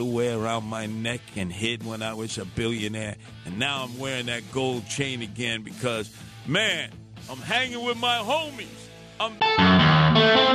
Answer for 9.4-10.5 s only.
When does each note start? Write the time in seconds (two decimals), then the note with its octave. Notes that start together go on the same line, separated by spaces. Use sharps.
9.42 A4
9.59 F#2
9.79 D#2
10.15 A3
10.36 C4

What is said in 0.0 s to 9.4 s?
wear around my neck and hid when I was a billionaire. And now I'm wearing that gold chain again because, man, I'm hanging with my homies. I'm